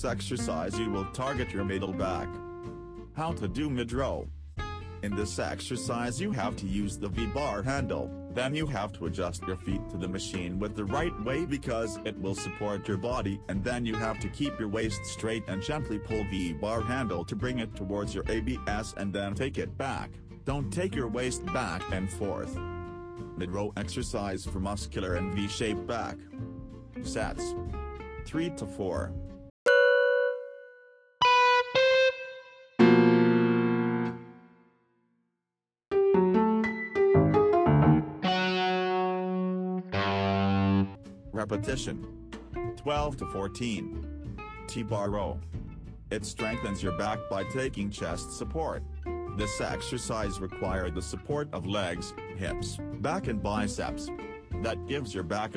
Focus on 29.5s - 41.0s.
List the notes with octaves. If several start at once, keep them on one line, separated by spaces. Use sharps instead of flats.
B4 C#5 F#6
B4 B5
C5
B2 F3 A#3
G4
F#3
A3
B6
G4
G#1
G#4
F4
D2
D#2
F#3 F#5
G2